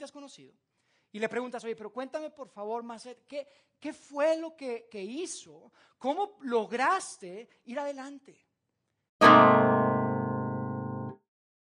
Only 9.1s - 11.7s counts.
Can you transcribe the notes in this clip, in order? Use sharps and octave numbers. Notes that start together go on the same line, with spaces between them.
G#2 C3 A3 A#3 D#5